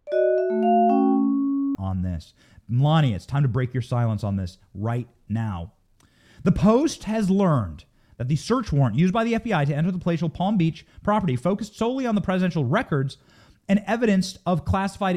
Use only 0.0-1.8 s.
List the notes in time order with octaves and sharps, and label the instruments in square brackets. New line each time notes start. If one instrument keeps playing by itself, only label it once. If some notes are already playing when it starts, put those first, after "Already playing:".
[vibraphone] D5
F#4 D#5
E5
A3
F5
C#4 G5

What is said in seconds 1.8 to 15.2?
on this. Melania, it's time to break your silence on this right now. The Post has learned that the search warrant used by the FBI to enter the palatial Palm Beach property focused solely on the presidential records and evidence of classified